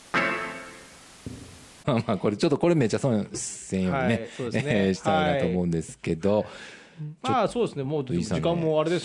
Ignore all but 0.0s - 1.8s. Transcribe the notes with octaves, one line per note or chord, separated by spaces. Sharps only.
F3 A3 C4 E4 A4 C#5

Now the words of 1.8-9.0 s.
まあまあ、これちょっとこれめっちゃ損せんようにね、はいそうですねえー したらなと思うんですけど、まあそうですね、もう時間もあれですね。